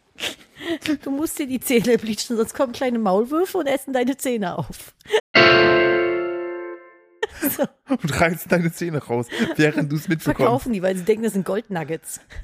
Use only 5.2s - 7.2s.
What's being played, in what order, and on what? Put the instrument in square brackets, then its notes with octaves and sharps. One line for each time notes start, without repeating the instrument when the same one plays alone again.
[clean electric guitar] F4 A4 C5 C#5 E5 F5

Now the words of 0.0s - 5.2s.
Du musst dir die Zähne bleachen, sonst kommen kleine Maulwürfe und essen deine Zähne auf.